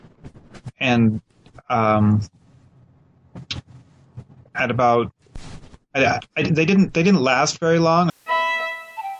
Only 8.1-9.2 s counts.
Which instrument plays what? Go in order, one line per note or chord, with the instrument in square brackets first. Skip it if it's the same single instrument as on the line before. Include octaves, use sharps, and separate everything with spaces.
[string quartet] E5 [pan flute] B5
[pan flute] A5
G5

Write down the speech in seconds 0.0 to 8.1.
and um, at about I, I, they didn't they didn't last very long.